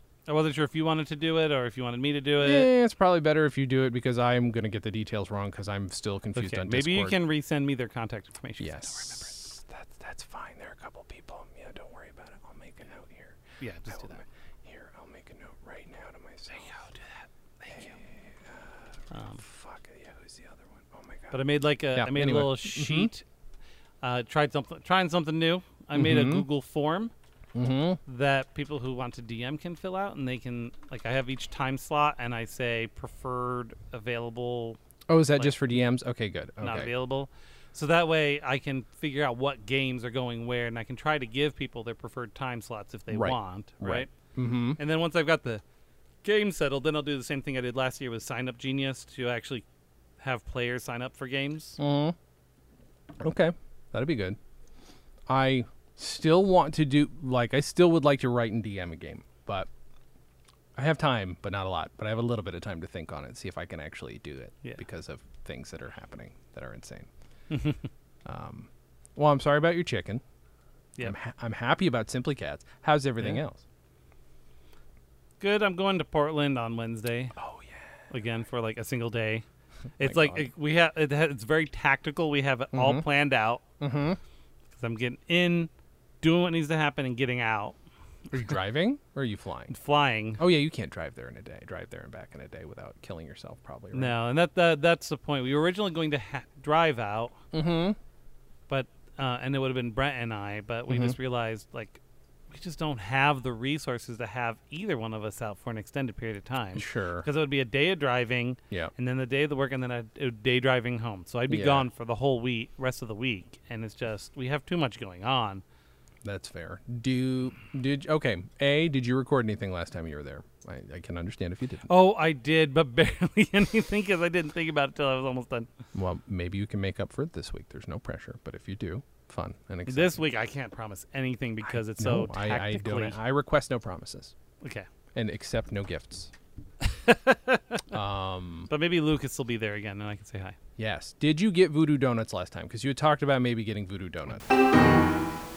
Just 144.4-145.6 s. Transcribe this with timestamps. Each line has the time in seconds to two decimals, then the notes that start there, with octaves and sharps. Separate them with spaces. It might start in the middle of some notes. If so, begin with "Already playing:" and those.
144.50 C4 G4 E7
144.73 F1 B2 D#3 D#5
144.94 E3